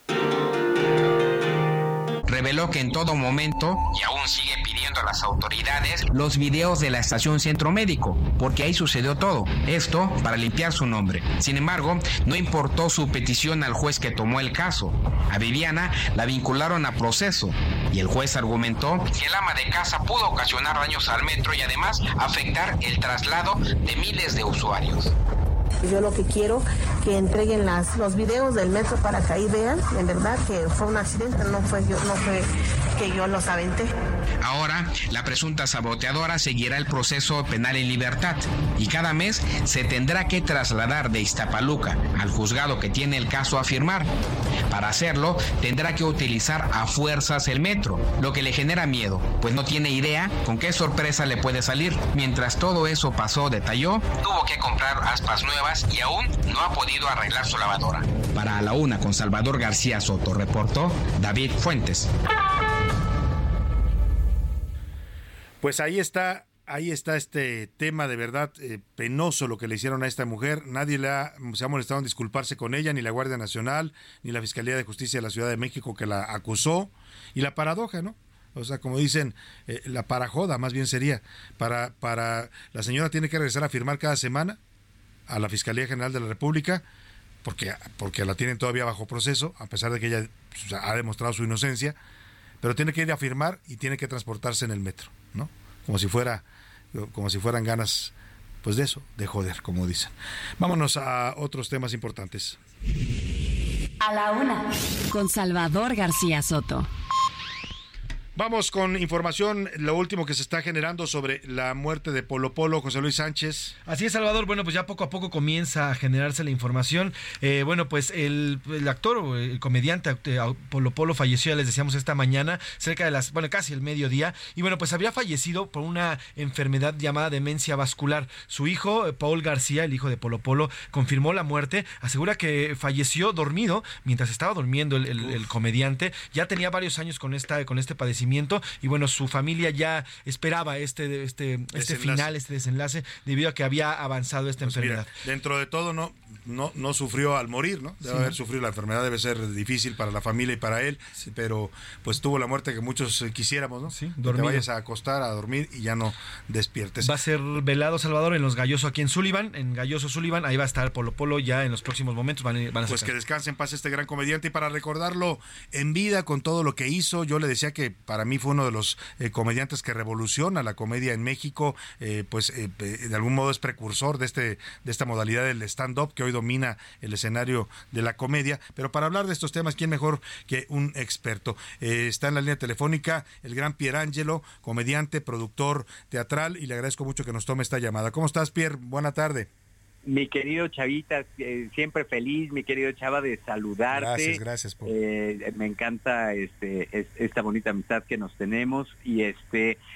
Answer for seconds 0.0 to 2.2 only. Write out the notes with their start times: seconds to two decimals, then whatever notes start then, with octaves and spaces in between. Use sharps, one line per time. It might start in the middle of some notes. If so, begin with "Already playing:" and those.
0.09 D3 G3 A#3 C4 D#4
0.31 C4 D#4
0.53 D4 F4
0.75 C3 D#3 G#3 A#4 D5
0.97 D5 F5
1.19 C5 D#5
1.41 D#3 G#3 A#4 D5
2.08 A#3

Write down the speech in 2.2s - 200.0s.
Reveló que en todo momento, y aún sigue pidiendo a las autoridades, los videos de la estación Centro Médico, porque ahí sucedió todo. Esto para limpiar su nombre. Sin embargo, no importó su petición al juez que tomó el caso. A Viviana la vincularon a proceso y el juez argumentó que el ama de casa pudo ocasionar daños al metro y además afectar el traslado de miles de usuarios. Yo lo que quiero que entreguen las, los videos del metro para que ahí vean, en verdad, que fue un accidente, no fue yo, no fue que yo los aventé. Ahora, la presunta saboteadora seguirá el proceso penal en libertad y cada mes se tendrá que trasladar de Iztapaluca al juzgado que tiene el caso a firmar. Para hacerlo, tendrá que utilizar a fuerzas el metro, lo que le genera miedo, pues no tiene idea con qué sorpresa le puede salir. Mientras todo eso pasó, detalló, tuvo que comprar aspas nuevas y aún no ha podido arreglar su lavadora. Para la una con Salvador García Soto, reportó David Fuentes. Pues ahí está, ahí está este tema de verdad eh, penoso lo que le hicieron a esta mujer. Nadie le ha, se ha molestado en disculparse con ella, ni la Guardia Nacional, ni la Fiscalía de Justicia de la Ciudad de México que la acusó. Y la paradoja, ¿no? O sea, como dicen, eh, la parajoda más bien sería. Para, para la señora tiene que regresar a firmar cada semana a la Fiscalía General de la República, porque, porque la tienen todavía bajo proceso, a pesar de que ella pues, ha demostrado su inocencia, pero tiene que ir a firmar y tiene que transportarse en el metro, ¿no? Como si fuera, como si fueran ganas, pues de eso, de joder, como dicen. Vámonos a otros temas importantes. A la una, con Salvador García Soto. Vamos con información, lo último que se está generando sobre la muerte de Polo Polo, José Luis Sánchez. Así es, Salvador. Bueno, pues ya poco a poco comienza a generarse la información. Eh, bueno, pues el, actor o el comediante eh, Polo Polo falleció, ya les decíamos, esta mañana, cerca de las, bueno, casi el mediodía. Y bueno, pues había fallecido por una enfermedad llamada demencia vascular. Su hijo, eh, Paul García, el hijo de Polo Polo, confirmó la muerte. Asegura que falleció dormido mientras estaba durmiendo el, el comediante. Ya tenía varios años con, esta, con este padecimiento fallecimiento y bueno, su familia ya esperaba este, este, este final, este desenlace, debido a que había avanzado esta pues enfermedad. dentro de todo no, no, no sufrió al morir, ¿no? Debe haber sufrido la enfermedad, debe ser difícil para la familia y para él, pero pues tuvo la muerte que muchos eh, quisiéramos, ¿no? Sí, Te vayas a acostar, a dormir y ya no despiertes. Va a ser velado Salvador en los Galloso aquí en Sullivan, en Galloso Sullivan, ahí va a estar Polo Polo ya en los próximos momentos. Van, a pues que descanse en paz este gran comediante y para recordarlo en vida con todo lo que hizo, yo le decía que para mí fue uno de los eh, comediantes que revoluciona la comedia en México, eh, pues de algún modo es precursor de este de esta modalidad del stand-up que hoy domina el escenario de la comedia. Pero para hablar de estos temas, ¿quién mejor que un experto? Eh, está en la línea telefónica el gran Pierangelo, comediante, productor teatral, y le agradezco mucho que nos tome esta llamada. ¿Cómo estás, Pierre? Buena tarde. Mi querido Chavita, eh, siempre feliz, mi querido Chava, de saludarte. Gracias, gracias. Eh, me encanta este, esta bonita amistad que nos tenemos y este